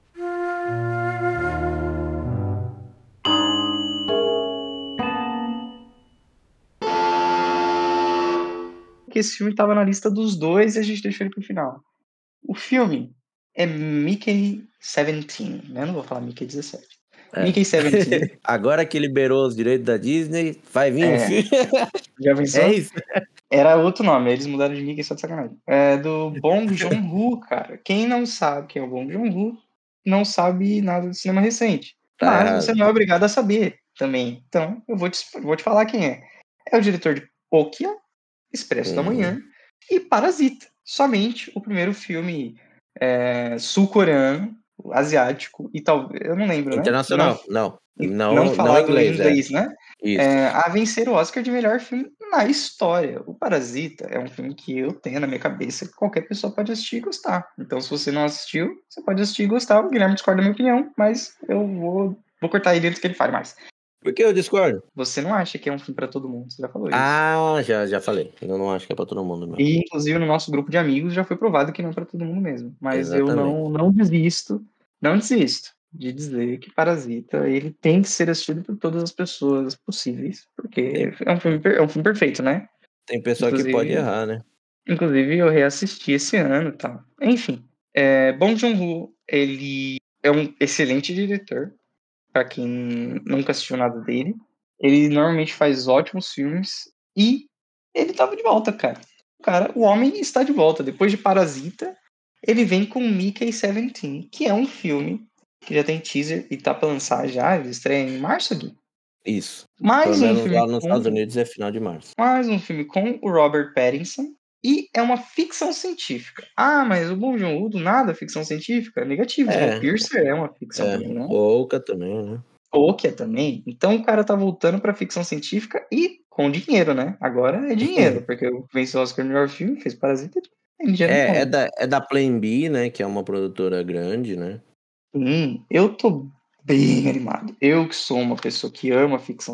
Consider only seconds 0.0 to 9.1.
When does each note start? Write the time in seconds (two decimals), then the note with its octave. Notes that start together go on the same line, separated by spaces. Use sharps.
0.16 F4
0.66 A#2
1.35 D#2
2.22 G2 B2
3.25 G#2 D4 G#4 C6 D#6 F#7
4.08 C#4 G#4 A#4 E5
4.99 A#3 B3 A5
6.82 F4 A4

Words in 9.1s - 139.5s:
que esse filme estava na lista dos dois e a gente deixou ele pro final. O filme é Mickey 17, né? Não vou falar Mickey 17. É. Mickey 17. Agora que liberou os direitos da Disney, vai vir é. um filme. Já pensou? É isso. Era outro nome, eles mudaram de Mickey só de sacanagem. É do Bong Joon-ho, cara. Quem não sabe quem é o Bong Joon-ho, não sabe nada do cinema recente. Mas ah. você não é obrigado a saber também. Então, eu vou te, vou te falar quem é. É o diretor de Okja, Expresso uhum. da Manhã e Parasita. Somente o primeiro filme é, sul-coreano, asiático e talvez. Eu não lembro. Né? Internacional, né? não. Não, não, não inglês, inglês é. né? É, a vencer o Oscar de melhor filme na história. O Parasita é um filme que eu tenho na minha cabeça que qualquer pessoa pode assistir e gostar. Então, se você não assistiu, você pode assistir e gostar. O Guilherme discorda da minha opinião, mas eu vou, vou cortar ele antes que ele fale mais. Por que eu discordo? Você não acha que é um filme para todo mundo, você já falou isso. Ah, já, já falei. Eu não acho que é para todo mundo mesmo. E, inclusive, no nosso grupo de amigos já foi provado que não é para todo mundo mesmo. Mas Exatamente. eu não, não desisto, não desisto de dizer que Parasita ele tem que ser assistido por todas as pessoas possíveis, porque é um filme, é um filme perfeito, né? Tem pessoa inclusive, que pode errar, né? Inclusive, eu reassisti esse ano e tá? tal. Enfim, é, Bong Joon-ho, ele é um excelente diretor, para quem nunca assistiu nada dele. Ele normalmente faz ótimos filmes e ele tava de volta, cara. O cara, o homem está de volta. Depois de Parasita, ele vem com Mickey 17, que é um filme que já tem teaser e tá pra lançar já. Ele estreia em março, Gui? Isso. Mais Pelo um filme lá nos com... Estados Unidos é final de março. Mais um filme com o Robert Pattinson, e é uma ficção científica. Ah, mas o Bong Joon-ho do nada ficção científica? Negativo. É. O Piercer é uma ficção é. também, né? Também, né? Oka também. Então o cara tá voltando pra ficção científica e com dinheiro, né? Agora é dinheiro, porque venceu o Oscar no melhor filme, fez Parasita. É, é, da, é da Plan B, né? Que é uma produtora grande, né? Sim, eu tô bem animado. Eu que sou uma pessoa que ama ficção